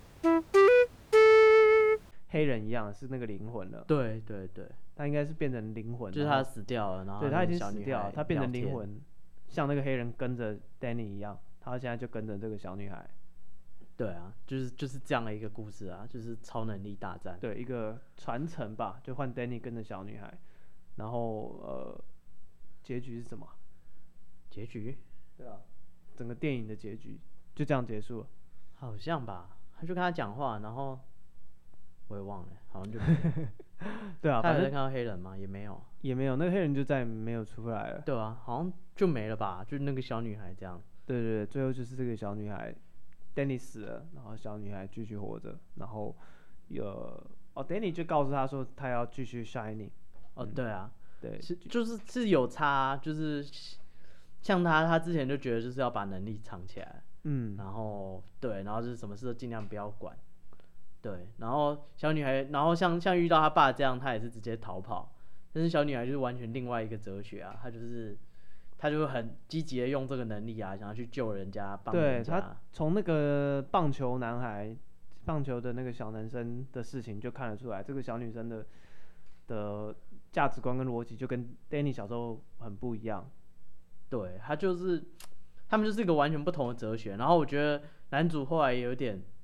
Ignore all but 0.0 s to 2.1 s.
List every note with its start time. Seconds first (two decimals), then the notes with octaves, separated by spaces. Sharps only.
0.24 E4
0.54 G4
0.68 B4
1.13 A4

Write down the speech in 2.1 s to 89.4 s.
黑人一样，是那个灵魂了。对对对，他应该是变成灵魂，就是他死掉了，然后对他已经死掉了，他变成灵魂，像那个黑人跟着 Danny 一样，他现在就跟着这个小女孩。对啊，就是就是这样的一个故事啊，就是超能力大战，对一个传承吧，就换 Danny 跟着小女孩，然后呃，结局是什么？结局？对啊，整个电影的结局就这样结束了。好像吧，他就跟他讲话，然后我也忘了，好像就对啊，他有在看到黑人吗？也没有，也没有，那个黑人就再也没有出来了。对啊，好像就没了吧，就那个小女孩这样。对对对，最后就是这个小女孩，Danny 死了，然后小女孩继续活着，然后 有 哦，Danny 就告诉他说他要继续 Shining。哦，对啊，对，是就是是有差，就是。像他，他之前就觉得就是要把能力藏起来，嗯，然后对，然后就是什么事都尽量不要管，对，然后小女孩，然后像像遇到他爸这样，他也是直接逃跑，但是小女孩就是完全另外一个哲学啊，她就是她就会很积极的用这个能力啊，想要去救人家，帮人家。对，她从那个棒球男孩、棒球的那个小男生的事情就看得出来，这个小女生的的 价值观跟逻辑就跟 Danny 小时候很不一样。对，他就是，他们就是一个完全不同的哲学。然后我觉得男主后来也有点